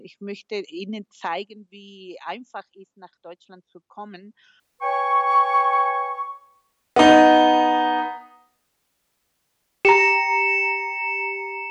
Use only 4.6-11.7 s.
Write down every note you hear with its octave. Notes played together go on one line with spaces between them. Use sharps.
B4 C#5 G5 G#5 C#6
B3 D#4
G4 A#5 C#7 E7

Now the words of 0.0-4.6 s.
Ich möchte ihnen zeigen, wie einfach es ist, nach Deutschland zu kommen